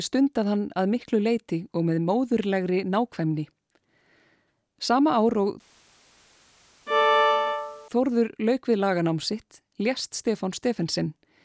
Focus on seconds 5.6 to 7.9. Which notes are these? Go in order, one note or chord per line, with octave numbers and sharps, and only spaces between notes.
A4 D5